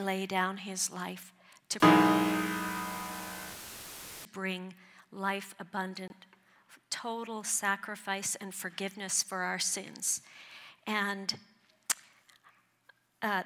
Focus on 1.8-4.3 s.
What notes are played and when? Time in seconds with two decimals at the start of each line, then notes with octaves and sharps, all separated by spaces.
1.82 B1 G#2 D#3 E3 D#4 G#4